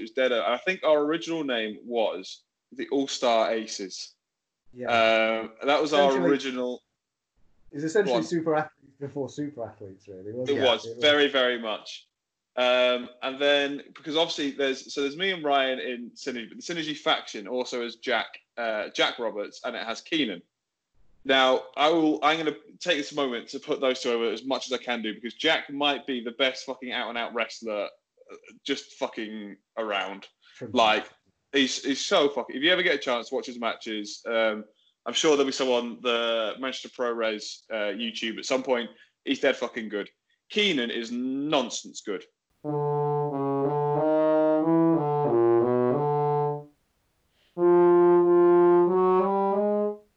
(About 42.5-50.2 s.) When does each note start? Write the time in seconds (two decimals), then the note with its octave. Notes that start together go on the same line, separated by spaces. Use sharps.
42.65 D3
43.30 C#3
43.64 D3
43.97 D#3
44.62 E3
44.95 D3
45.27 A#2
45.60 B2
45.93 D3
47.58 F3
48.23 F3
48.88 F#3
49.21 G3
49.53 G#3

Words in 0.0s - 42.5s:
It was Dead. And I think our original name was the All Star Aces. Yeah, Um, that was our original. it's essentially go on. super athletes before super athletes, really. Wasn't It it, was very, very much. Um, and then because obviously there's so there's me and Ryan in Synergy, but the Synergy faction also has Jack uh, Jack Roberts and it has Keenan. Now I will I'm going to take this moment to put those two over as much as I can do because Jack might be the best fucking out and out wrestler, uh, just fucking around. Like, He's he's so fucking. If you ever get a chance to watch his matches, um, I'm sure there'll be someone on the Manchester Pro Res uh, YouTube at some point. He's dead fucking good. Keenan is nonsense good.